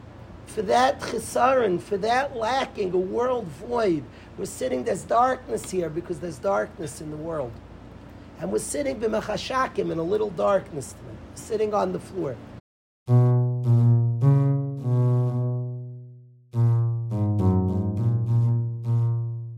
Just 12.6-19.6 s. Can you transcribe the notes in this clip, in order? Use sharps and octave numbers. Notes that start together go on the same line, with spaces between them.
B2
A#2
C#3
B2
A#2
G#2
F#2
G#2
A#2
A#2
A#2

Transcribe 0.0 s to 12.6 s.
For that chisaron, for that lacking, a world void, we're sitting, there's darkness here because there's darkness in the world. And we're sitting b'mechashakim in a little darkness tonight, sitting on the floor